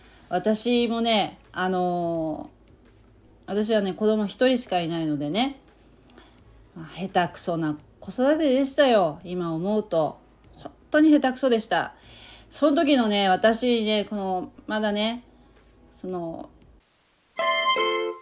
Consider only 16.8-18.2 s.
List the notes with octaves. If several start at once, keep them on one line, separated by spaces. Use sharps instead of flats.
D5 E5 C6
F4 A4 C5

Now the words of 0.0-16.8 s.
私もねあのー、私はね子供一人しかいないのでね、まあ、下手くそな子育てでしたよ。今思うと。本当に下手くそでした。その時のね私ねこのまだねその